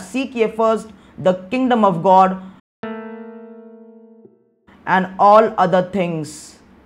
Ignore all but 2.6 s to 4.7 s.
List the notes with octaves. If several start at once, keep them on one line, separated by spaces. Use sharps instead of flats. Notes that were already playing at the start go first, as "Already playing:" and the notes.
A3 A#3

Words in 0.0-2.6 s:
Seek ye first the kingdom of God